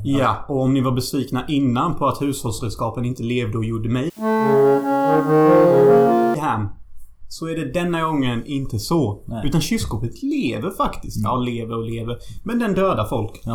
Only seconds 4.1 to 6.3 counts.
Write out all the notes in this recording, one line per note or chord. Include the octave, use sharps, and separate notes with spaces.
A3
C#3
C#4
C#4
D#3
D#3
F3
C#3
A#3
F4